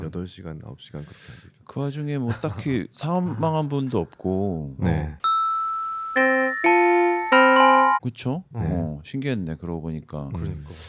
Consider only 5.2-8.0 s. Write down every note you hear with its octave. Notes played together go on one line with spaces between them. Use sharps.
E6
C4 A6 A#6
F4 A5 C#7
C4 B5 F6 A#6
G#5 C6